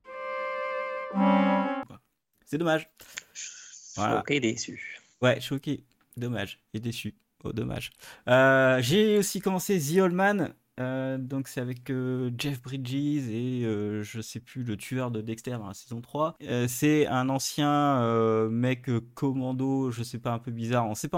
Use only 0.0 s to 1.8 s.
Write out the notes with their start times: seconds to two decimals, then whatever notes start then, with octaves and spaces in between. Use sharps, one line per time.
0.10 C5 D5
1.14 G3 C4 C#4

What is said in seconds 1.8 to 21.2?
quoi. C'est dommage. Voilà. Ok, déçu. Ouais, choqué. Dommage. Et déçu. Oh, dommage. Euh, j'ai aussi commencé The Old Man. Euh, donc c'est avec euh, Jeff Bridges et euh, je sais plus le tueur de Dexter dans la saison 3. Euh, c'est un ancien mec commando, je sais pas un peu bizarre, on sait pas